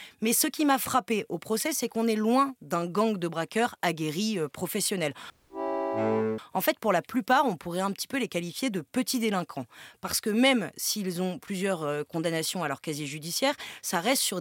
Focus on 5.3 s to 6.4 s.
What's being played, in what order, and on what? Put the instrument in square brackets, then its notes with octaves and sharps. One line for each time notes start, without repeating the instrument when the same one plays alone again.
[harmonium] C#4 E4 G4
[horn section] A2 A3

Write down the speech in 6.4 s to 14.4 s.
En fait, pour la plupart, on pourrait un petit peu les qualifier de petits délinquants. Parce que même s'ils ont plusieurs euh, condamnations à leur casier judiciaire, ça reste sur